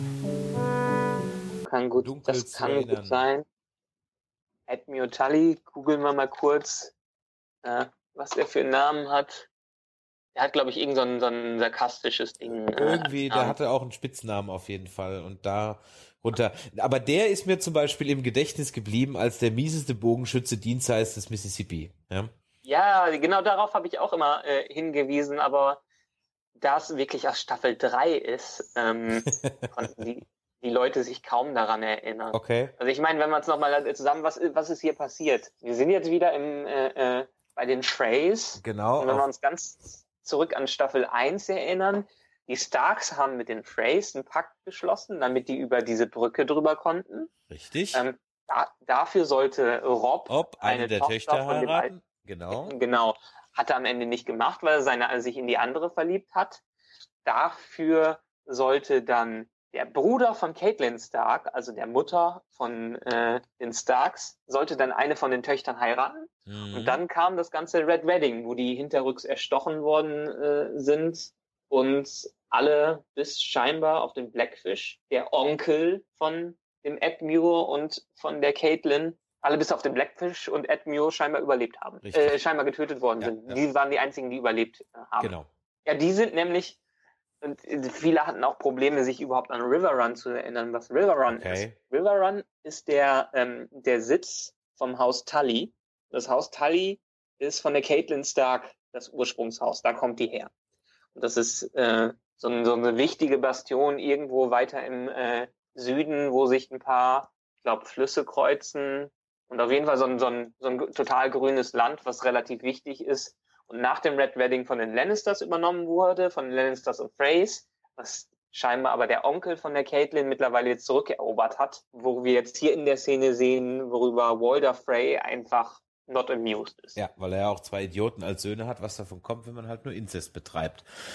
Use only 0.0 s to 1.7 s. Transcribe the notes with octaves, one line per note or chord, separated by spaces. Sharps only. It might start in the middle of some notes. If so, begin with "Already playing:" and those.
Already playing: C#3
G3 D4 A4
C#3 B3
G3 D4 A4
F#3
A4